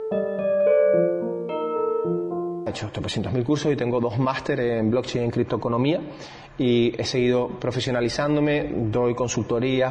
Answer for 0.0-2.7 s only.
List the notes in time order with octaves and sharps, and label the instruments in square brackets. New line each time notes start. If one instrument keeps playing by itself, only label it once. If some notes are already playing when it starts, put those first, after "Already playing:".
Already playing: [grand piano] A4
[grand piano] G3 [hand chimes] D#5
[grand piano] G3 [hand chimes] D5
[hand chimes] D5
[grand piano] A4 [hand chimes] C5
[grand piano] F3
A#3
[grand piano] D#4 [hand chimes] A#4
[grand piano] A4
F3
F4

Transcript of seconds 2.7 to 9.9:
he hecho 300.000 cursos y tengo dos másteres en blockchain y en criptoeconomía y he seguido profesionalizándome, doy consultoría,